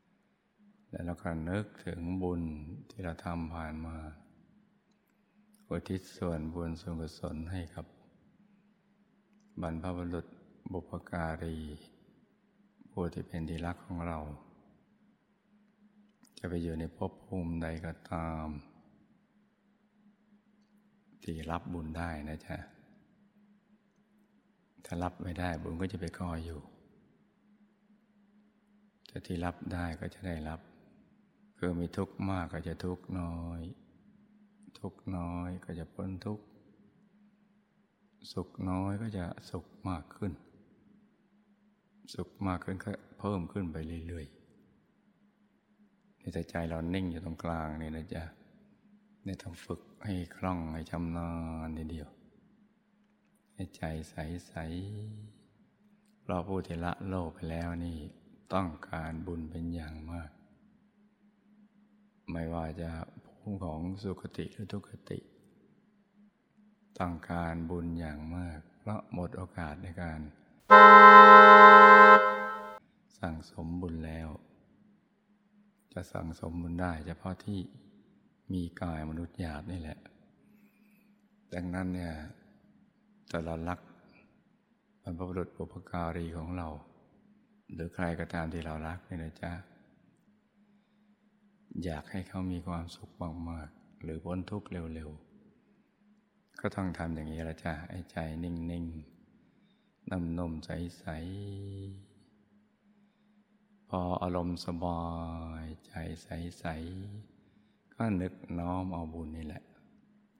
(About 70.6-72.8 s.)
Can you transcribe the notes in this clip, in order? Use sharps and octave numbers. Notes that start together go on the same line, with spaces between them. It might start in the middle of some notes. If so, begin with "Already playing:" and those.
G#3 A4 C5